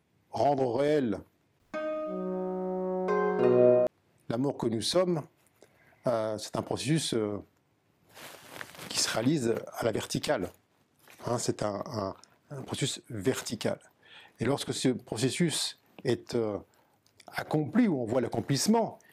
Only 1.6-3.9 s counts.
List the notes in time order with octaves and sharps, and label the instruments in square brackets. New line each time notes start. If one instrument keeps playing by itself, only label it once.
[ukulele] D#4
[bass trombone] F#3
[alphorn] G#4 [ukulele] C5
[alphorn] B2 [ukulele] F4 D#5